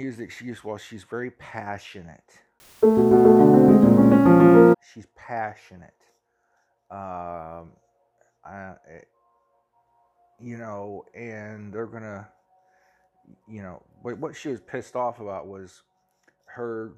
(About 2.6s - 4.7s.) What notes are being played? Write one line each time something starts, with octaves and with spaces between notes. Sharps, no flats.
A3
B2
B2
A3
D3
C4
G#3
A#2
C#4
C#4
F3
F3
A#3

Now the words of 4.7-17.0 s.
She's passionate. Um, uh, you know, and they're gonna, you know, but what she was pissed off about was her